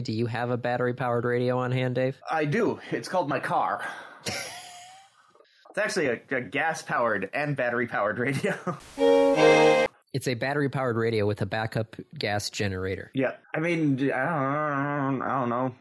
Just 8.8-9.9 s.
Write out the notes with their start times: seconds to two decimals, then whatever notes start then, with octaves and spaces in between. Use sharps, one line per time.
8.99 C#4 A#4
9.35 D#3 A#3 G#4 C5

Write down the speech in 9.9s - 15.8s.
It's a battery powered radio with a backup gas generator. yeah. I mean, I don't, I don't know.